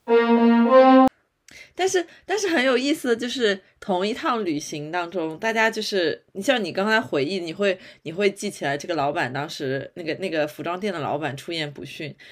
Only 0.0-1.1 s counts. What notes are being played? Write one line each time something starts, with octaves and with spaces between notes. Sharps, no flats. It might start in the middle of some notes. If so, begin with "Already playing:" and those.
A#3
A#3
C4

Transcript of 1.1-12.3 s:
但是但是很有意思的就是，同一趟旅行当中，大家就是你像你刚才回忆，你会你会记起来这个老板当时那个那个服装店的老板出言不逊，